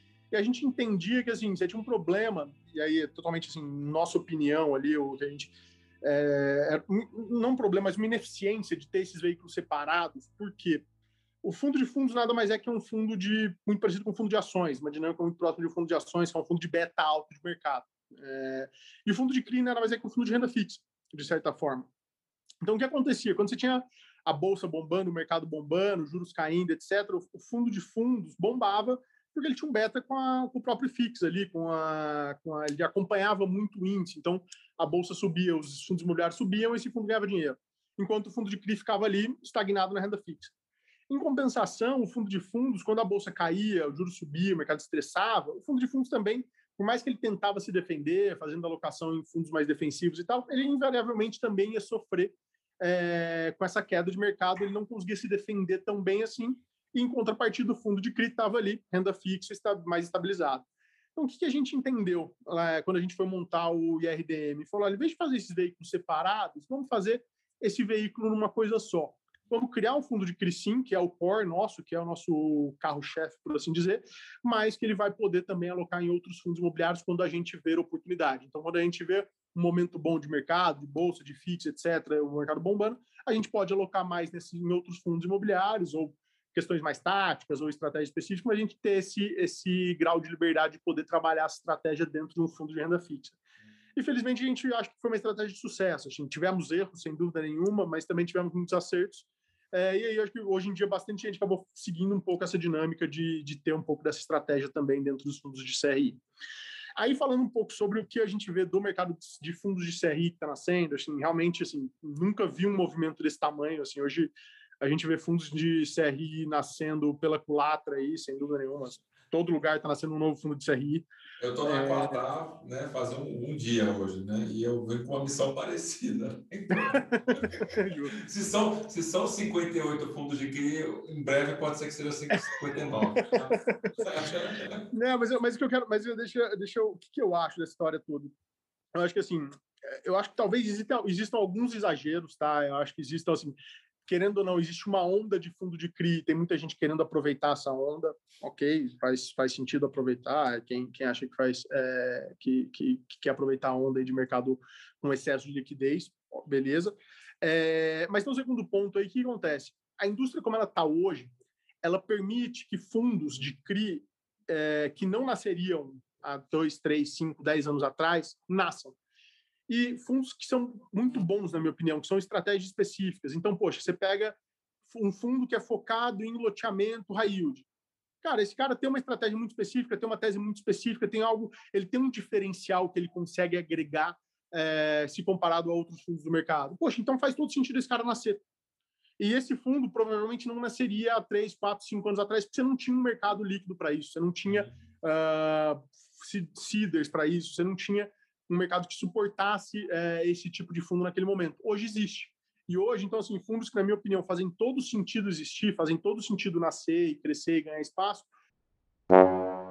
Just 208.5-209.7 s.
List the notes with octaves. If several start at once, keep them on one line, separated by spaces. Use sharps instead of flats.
F#2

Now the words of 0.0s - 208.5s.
E a gente entendia que assim, você tinha um problema, e aí totalmente assim, nossa opinião ali, o que a gente. É, não um problema, mas uma ineficiência de ter esses veículos separados. Por quê? O fundo de fundos nada mais é que um fundo de muito parecido com um fundo de ações, uma dinâmica muito próxima de um fundo de ações, que é um fundo de beta alto de mercado. É, e o fundo de CRI nada mais é que um fundo de renda fixa, de certa forma. Então, o que acontecia? Quando você tinha a bolsa bombando, o mercado bombando, juros caindo, etc., o fundo de fundos bombava porque ele tinha um beta com, a, com o próprio FIX ali, com a, com a, ele acompanhava muito o índice. Então, a bolsa subia, os fundos imobiliários subiam e esse fundo ganhava dinheiro. Enquanto o fundo de CRI ficava ali, estagnado na renda fixa. Em compensação, o fundo de fundos, quando a bolsa caía, o juro subia, o mercado estressava, o fundo de fundos também, por mais que ele tentava se defender, fazendo alocação em fundos mais defensivos e tal, ele invariavelmente também ia sofrer é, com essa queda de mercado, ele não conseguia se defender tão bem assim, e em contrapartida, o fundo de CRI estava ali, renda fixa, está mais estabilizado. Então, o que, que a gente entendeu é, quando a gente foi montar o IRDM? Falou, olha, em vez de fazer esses veículos separados, vamos fazer esse veículo numa coisa só. Vamos criar um fundo de CRI sim, que é o core nosso, que é o nosso carro-chefe, por assim dizer, mas que ele vai poder também alocar em outros fundos imobiliários quando a gente ver oportunidade. Então, quando a gente vê um momento bom de mercado, de bolsa, de FIX, etc., o mercado bombando, a gente pode alocar mais nesse, em outros fundos imobiliários ou questões mais táticas ou estratégia específica, mas a gente ter esse, esse grau de liberdade de poder trabalhar essa estratégia dentro de um fundo de renda fixa. Infelizmente, a gente acha que foi uma estratégia de sucesso. Assim, tivemos erros, sem dúvida nenhuma, mas também tivemos muitos acertos. É, e aí, acho que hoje em dia, bastante gente acabou seguindo um pouco essa dinâmica de, de ter um pouco dessa estratégia também dentro dos fundos de CRI. Aí, falando um pouco sobre o que a gente vê do mercado de fundos de CRI que está nascendo, assim, realmente, assim, nunca vi um movimento desse tamanho. Assim, hoje, a gente vê fundos de CRI nascendo pela culatra aí, sem dúvida nenhuma. Todo lugar está nascendo um novo fundo de CRI. Eu estou na é... quarta, né, faz um, um, dia hoje, né? E eu venho com uma missão parecida. Então, se, são, se são 58 fundos de CRI, em breve pode ser que seja 59. Não, mas, eu, mas o que eu quero, mas eu deixa, deixa eu, o que, que eu acho dessa história toda? Eu acho que assim, eu acho que talvez existam, existam alguns exageros, tá? Eu acho que existam assim, querendo ou não, existe uma onda de fundo de CRI, tem muita gente querendo aproveitar essa onda, ok, faz, faz sentido aproveitar, quem, quem acha que faz, é, que, que, que, quer aproveitar a onda de mercado com excesso de liquidez, beleza. É, mas um segundo ponto aí, que acontece? A indústria como ela está hoje, ela permite que fundos de CRI é, que não nasceriam há dois, três, cinco, dez anos atrás, nasçam e fundos que são muito bons, na minha opinião, que são estratégias específicas. Então, poxa, você pega um fundo que é focado em loteamento high yield. Cara, esse cara tem uma estratégia muito específica, tem uma tese muito específica, tem algo, ele tem um diferencial que ele consegue agregar é, se comparado a outros fundos do mercado. Poxa, então faz todo sentido esse cara nascer. E esse fundo provavelmente não nasceria há três, quatro, cinco anos atrás, porque você não tinha um mercado líquido para isso, você não tinha uh, seeders para isso, você não tinha um mercado que suportasse é, esse tipo de fundo naquele momento. Hoje existe. E hoje, então, assim, fundos que, na minha opinião, fazem todo sentido existir, fazem todo sentido nascer e crescer e ganhar espaço,